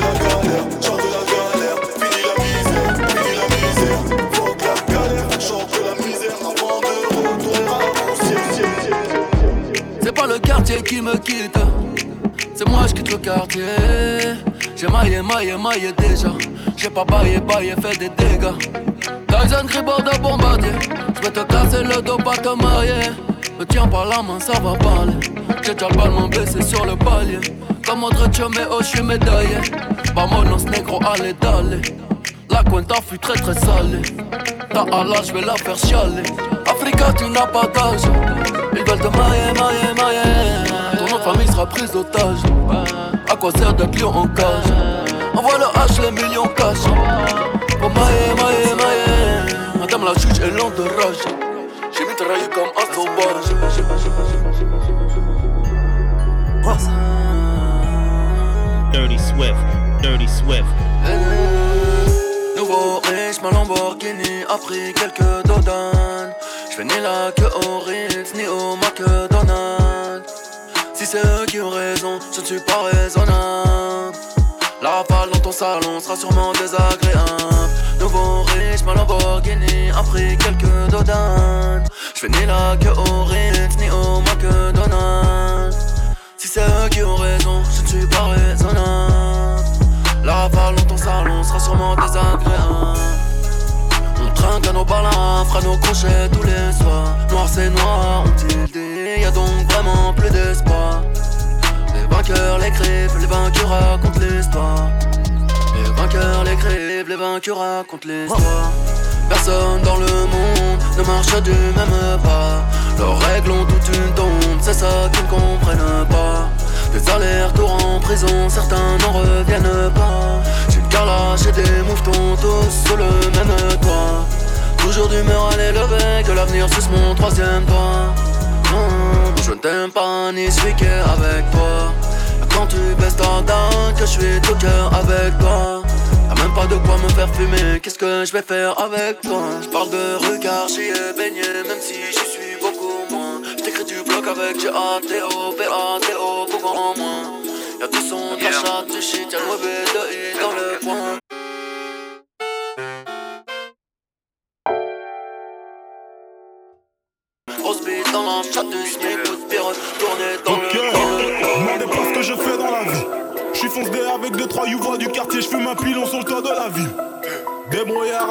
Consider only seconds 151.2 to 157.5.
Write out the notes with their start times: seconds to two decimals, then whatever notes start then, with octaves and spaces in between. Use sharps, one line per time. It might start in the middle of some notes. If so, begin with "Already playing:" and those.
151.31 C#4 G4 G#4
152.40 A4 F#5
152.77 C3
153.07 A3 F4 F#4 G#4
153.48 A#3 C5
154.66 F#4 A4 D5 E5 F5 G5